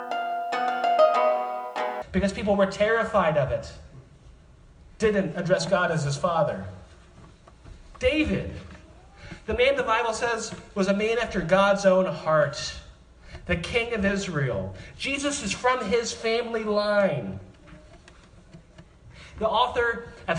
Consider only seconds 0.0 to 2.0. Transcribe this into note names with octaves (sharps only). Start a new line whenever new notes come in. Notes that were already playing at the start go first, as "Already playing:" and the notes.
Already playing: F3 B3
F5
F3 B3 F#5
F5
F5
D#5
B2 G#3 B3
B2 G#3 B3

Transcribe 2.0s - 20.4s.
because people were terrified of it. Didn't address God as his father. David, the man the Bible says was a man after God's own heart, the king of Israel. Jesus is from his family line. The author of